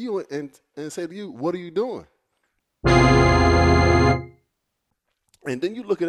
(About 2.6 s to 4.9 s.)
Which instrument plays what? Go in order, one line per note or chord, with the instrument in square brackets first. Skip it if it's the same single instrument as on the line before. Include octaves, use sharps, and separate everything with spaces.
[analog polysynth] A1 E2 C3 F4 G#4 C7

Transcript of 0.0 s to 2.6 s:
you and and say to you, "What are you doing?"